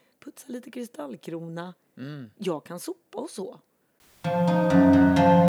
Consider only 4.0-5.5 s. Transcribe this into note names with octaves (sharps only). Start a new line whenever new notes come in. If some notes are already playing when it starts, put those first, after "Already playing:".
F3
D#4
F#2
F#3
F3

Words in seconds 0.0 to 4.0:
Putsa lite kristallkrona. Mm. Jag kan sopa och så.